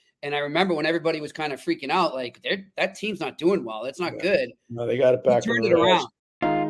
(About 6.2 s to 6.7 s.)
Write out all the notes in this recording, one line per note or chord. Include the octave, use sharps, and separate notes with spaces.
D#3 G#3 D#4 F4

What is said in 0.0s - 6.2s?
And I remember when everybody was kind of freaking out, like that team's not doing well. That's not Yeah. good. No, they got it back. he turned it around.